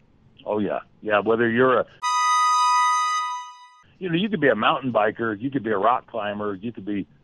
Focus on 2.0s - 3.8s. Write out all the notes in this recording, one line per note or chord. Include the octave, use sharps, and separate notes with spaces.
B5 D#6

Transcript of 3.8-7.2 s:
you know, you could be a mountain biker, you could be a rock climber, you could be,